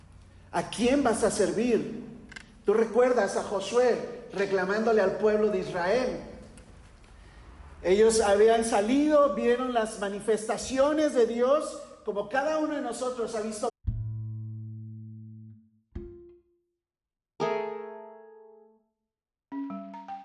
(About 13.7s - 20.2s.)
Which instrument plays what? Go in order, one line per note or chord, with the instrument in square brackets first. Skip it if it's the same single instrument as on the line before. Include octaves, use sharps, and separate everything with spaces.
[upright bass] A2
F4
[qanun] A3 G#4 A#4
[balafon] C#4
G3
A#5
G5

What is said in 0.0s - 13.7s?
a quién vas a servir. Tú recuerdas a Josué reclamándole al pueblo de Israel. Ellos habían salido, vieron las manifestaciones de Dios, como cada uno de nosotros ha visto